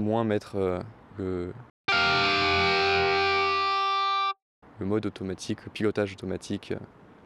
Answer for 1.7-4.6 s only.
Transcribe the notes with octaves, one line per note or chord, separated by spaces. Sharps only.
G4 F5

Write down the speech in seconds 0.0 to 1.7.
moins mettre euh, le,